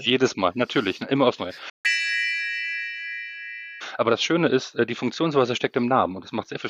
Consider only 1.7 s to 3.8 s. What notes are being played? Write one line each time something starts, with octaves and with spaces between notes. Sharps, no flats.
G#6 A#6 B6 D7 E7 F#7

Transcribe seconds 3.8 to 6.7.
Aber das Schöne ist, äh, die Funktionsweise steckt im Namen und es macht sehr viel